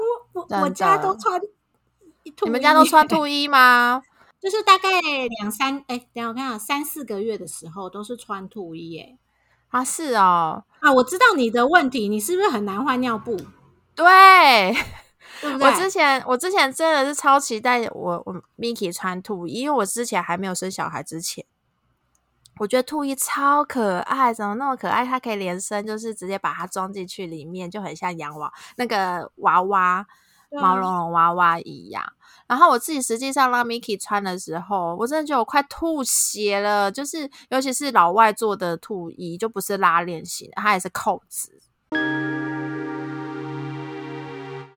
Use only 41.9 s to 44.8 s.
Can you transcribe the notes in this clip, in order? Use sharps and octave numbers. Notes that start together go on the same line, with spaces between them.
C#3 D#4 G4 A#4 G#6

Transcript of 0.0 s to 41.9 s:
我我我家都穿，你们家都穿兔衣吗？就是大概两三哎，等下我看三四个月的时候都是穿兔衣哎。啊，是哦，啊，我知道你的问题，你是不是很难换尿布？对。我之前我之前真的是超期待我我 Miki 穿兔衣，因为我之前还没有生小孩之前，我觉得兔衣超可爱，怎么那么可爱？它可以连身，就是直接把它装进去里面，就很像洋娃那个娃娃毛茸茸娃娃一样。然后我自己实际上让 Miki 穿的时候，我真的觉得我快吐血了，就是尤其是老外做的兔衣，就不是拉链型，它也是扣子。